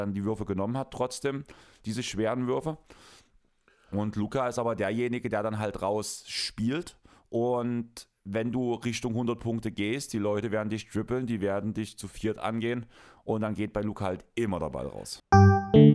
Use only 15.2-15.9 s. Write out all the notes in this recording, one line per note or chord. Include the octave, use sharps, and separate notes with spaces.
G2 G4 G5
D3 A3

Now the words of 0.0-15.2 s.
dann die Würfe genommen hat, trotzdem diese schweren Würfe. Und Luca ist aber derjenige, der dann halt raus spielt und wenn du Richtung 100 Punkte gehst, die Leute werden dich trippeln, die werden dich zu viert angehen und dann geht bei Luca halt immer der Ball raus.